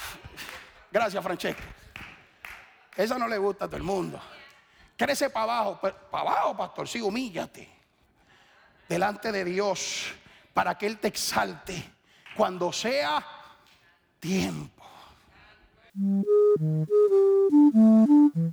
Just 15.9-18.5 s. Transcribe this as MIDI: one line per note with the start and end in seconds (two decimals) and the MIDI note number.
15.96 16.21 55
16.26 16.58 68
16.58 16.83 51
16.89 17.09 68
17.09 17.47 67
17.51 17.68 62
17.73 18.05 57
18.07 18.26 62
18.35 18.47 52